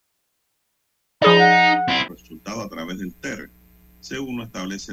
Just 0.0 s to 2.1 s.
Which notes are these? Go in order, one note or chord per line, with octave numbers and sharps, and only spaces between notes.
F3 D#4 G#4 D5 B5
F#5
C4 E4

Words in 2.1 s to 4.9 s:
resultados a través del TER, según lo establece